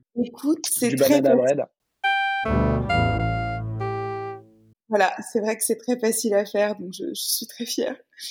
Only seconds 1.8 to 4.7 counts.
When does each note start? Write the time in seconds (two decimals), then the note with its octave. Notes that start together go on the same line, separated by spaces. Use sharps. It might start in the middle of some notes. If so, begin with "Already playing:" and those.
2.04 G5
2.45 D2 B2 G3 A3
2.90 A1 E2 F5
3.19 A2 F5
3.81 G4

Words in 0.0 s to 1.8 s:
Écoute, c'est très banana bread.